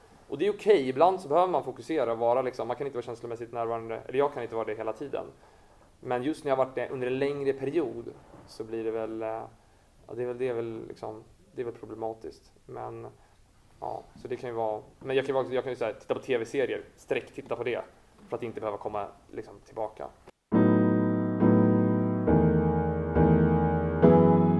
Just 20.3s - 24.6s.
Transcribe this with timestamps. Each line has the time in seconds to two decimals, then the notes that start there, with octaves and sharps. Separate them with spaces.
20.52 A2 F#3 B3 D#4
21.40 A2 F#3 B3 D#4
22.27 E2 D#3 A3
23.15 E2 D#3 A3
24.02 F#2 E3 B3 E4 G#4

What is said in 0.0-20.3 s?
Och det är okej, okay. ibland så behöver man fokusera och vara liksom, man kan inte vara känslomässigt närvarande, eller jag kan inte vara det hela tiden. Men just när jag varit det under en längre period så blir det väl, eh, ja, det är väl, det är väl, liksom, det är väl problematiskt. Men ja, så det kan ju vara, men jag kan ju, jag kan ju säga, titta på tv-serier, sträck titta på det för att inte behöva komma liksom, tillbaka